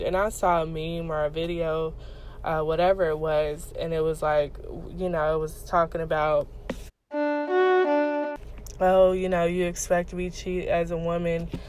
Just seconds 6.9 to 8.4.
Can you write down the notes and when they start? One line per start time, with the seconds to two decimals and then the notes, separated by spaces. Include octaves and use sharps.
7.13 D4
7.50 F#4
7.87 D4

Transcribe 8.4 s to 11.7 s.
oh you know you expect to be cheated as a woman